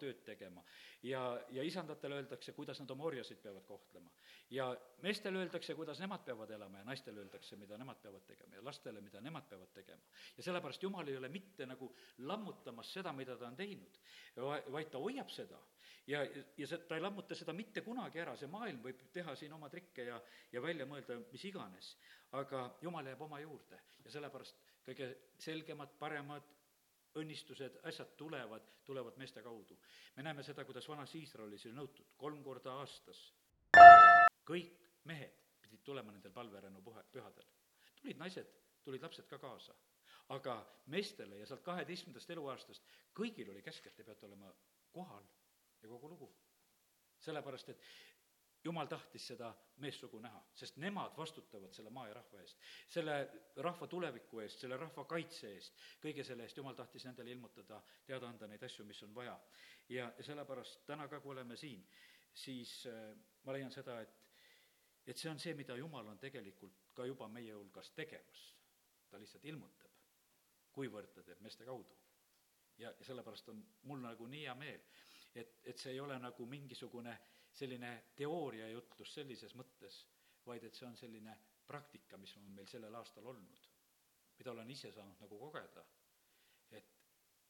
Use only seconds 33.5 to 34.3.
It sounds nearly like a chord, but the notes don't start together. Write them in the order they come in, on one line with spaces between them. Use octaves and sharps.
A6 F5 E6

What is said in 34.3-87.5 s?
kõik mehed pidid tulema nendel palverännu puhe, pühadel. tulid naised, tulid lapsed ka kaasa. aga meestele ja sealt kaheteistkümnendast eluaastast kõigil oli käsk, et te peate olema kohal ja kogu lugu. sellepärast, et jumal tahtis seda meessugu näha, sest nemad vastutavad selle maa ja rahva eest. selle rahva tuleviku eest, selle rahva kaitse eest, kõige selle eest jumal tahtis nendele ilmutada, teada anda neid asju, mis on vaja. ja, sellepärast täna ka, kui oleme siin, siis äh, ma leian seda, et et see on see, mida jumal on tegelikult ka juba meie hulgas tegemas. ta lihtsalt ilmutab, kuivõrd ta teeb meeste kaudu. ja, ja sellepärast on mul nagu nii hea meel, et, et see ei ole nagu mingisugune selline teooriajutlus sellises mõttes, vaid et see on selline praktika, mis on meil sellel aastal olnud, mida olen ise saanud nagu kogeda, et